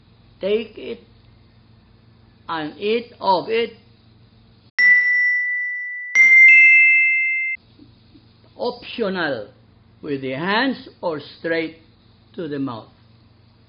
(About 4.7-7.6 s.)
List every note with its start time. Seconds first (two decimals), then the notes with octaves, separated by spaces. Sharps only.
4.79 B6
6.15 C7
6.48 E7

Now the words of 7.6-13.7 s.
optional with the hands or straight to the mouth.